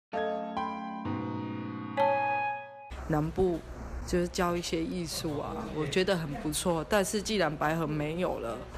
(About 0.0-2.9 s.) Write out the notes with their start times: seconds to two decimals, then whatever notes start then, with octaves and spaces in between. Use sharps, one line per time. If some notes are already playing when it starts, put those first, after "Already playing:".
0.13 F#2 A3 A4 D#5 F5 G#6
0.57 G5 B5 C6
1.05 G#2 B2
1.97 C#5 G#5 A5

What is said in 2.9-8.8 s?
南部，就是教一些艺术啊，我觉得很不错。但是既然白河没有了。